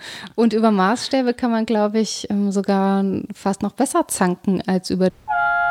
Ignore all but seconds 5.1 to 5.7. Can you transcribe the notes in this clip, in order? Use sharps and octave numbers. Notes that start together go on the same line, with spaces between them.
F5 G#5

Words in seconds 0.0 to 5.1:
Und über Maßstäbe kann man, glaube ich, ähm, sogar fast noch besser zanken als über